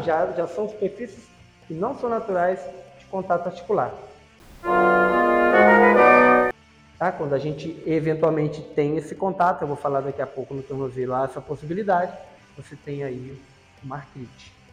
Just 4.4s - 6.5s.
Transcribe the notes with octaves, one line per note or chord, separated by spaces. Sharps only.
F#2 D3 F#3 B3 F4
A#2 G#3 B3 F4
G#2 F3 G#3 F#4
A#4
B4
B2 F#3 B3 D#4 D5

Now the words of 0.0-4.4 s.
já, já são superfícies que não são naturais de contato articular.